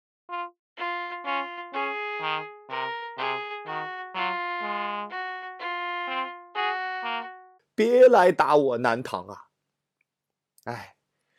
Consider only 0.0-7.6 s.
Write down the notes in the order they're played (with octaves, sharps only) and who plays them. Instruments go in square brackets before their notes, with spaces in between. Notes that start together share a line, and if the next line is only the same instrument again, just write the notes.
[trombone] F4
[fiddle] F4
[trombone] C#4 [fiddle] F4
[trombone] C#4 [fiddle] G#4
[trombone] D#3
[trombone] C3 [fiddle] A#4
[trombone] C3 [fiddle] G#4
[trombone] D#3 [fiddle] F#4
[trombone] F#3 [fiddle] F4
[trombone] G#3
[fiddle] F#4
F4
[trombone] C4
[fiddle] F#4 [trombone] G#4
[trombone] A#3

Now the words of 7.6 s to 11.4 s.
别来打我南唐啊！哎，